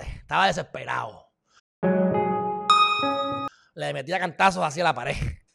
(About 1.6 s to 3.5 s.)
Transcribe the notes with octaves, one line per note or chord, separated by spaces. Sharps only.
F#3 G#3
G#4
D#6
C#4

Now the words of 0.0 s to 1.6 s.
Estaba desesperado.